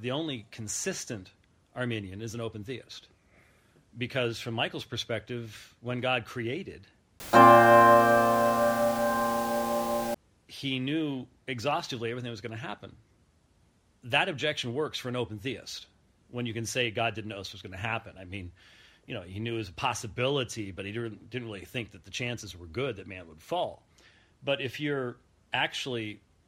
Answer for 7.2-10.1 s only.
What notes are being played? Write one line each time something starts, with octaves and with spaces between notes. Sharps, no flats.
A#2 C4 C5 D5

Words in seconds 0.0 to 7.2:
The only consistent Arminian is an open theist. Because from Michael's perspective, when God created,